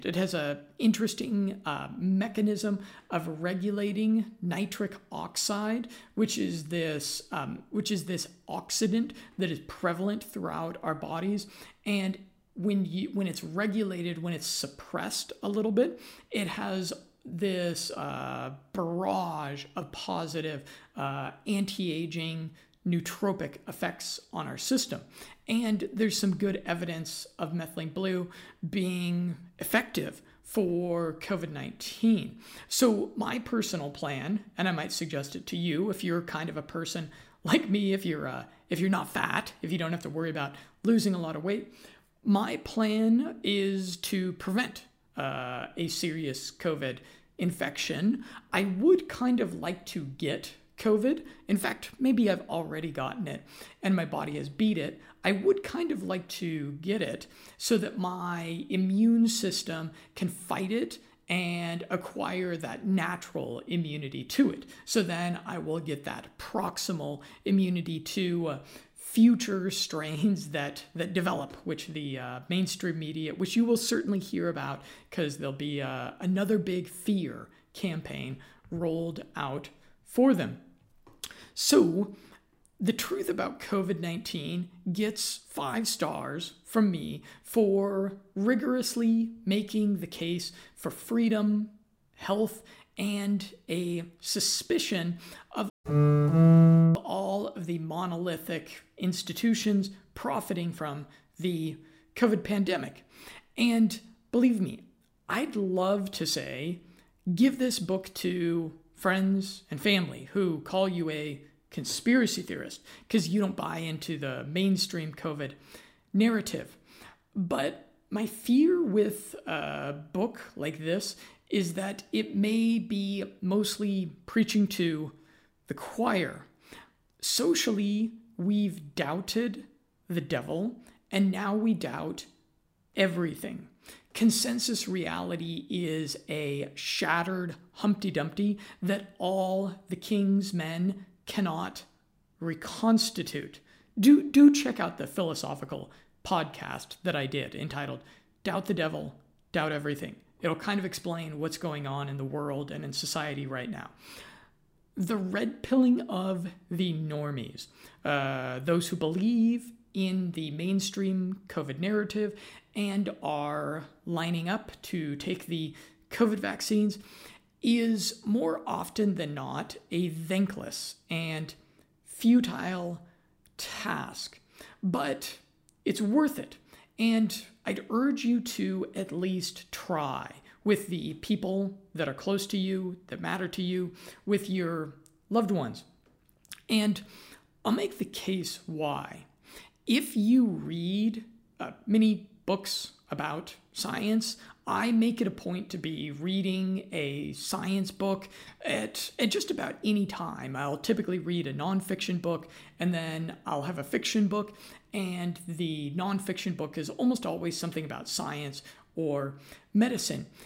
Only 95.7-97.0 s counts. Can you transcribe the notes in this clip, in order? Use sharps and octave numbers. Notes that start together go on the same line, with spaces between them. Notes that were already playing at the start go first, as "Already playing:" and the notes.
D3
E3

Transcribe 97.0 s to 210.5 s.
all of the monolithic institutions profiting from the COVID pandemic. And believe me, I'd love to say, give this book to friends and family who call you a conspiracy theorist because you don't buy into the mainstream COVID narrative. But my fear with a book like this is that it may be mostly preaching to the choir. Socially, we've doubted the devil, and now we doubt everything. Consensus reality is a shattered Humpty Dumpty that all the king's men cannot reconstitute. Do, do check out the philosophical podcast that I did entitled Doubt the Devil, Doubt Everything. It'll kind of explain what's going on in the world and in society right now. The red pilling of the normies, uh, those who believe in the mainstream COVID narrative and are lining up to take the COVID vaccines, is more often than not a thankless and futile task. But it's worth it. And I'd urge you to at least try with the people that are close to you, that matter to you, with your loved ones. And I'll make the case why. If you read uh, many books about science, I make it a point to be reading a science book at, at just about any time. I'll typically read a nonfiction book and then I'll have a fiction book, and the nonfiction book is almost always something about science or medicine.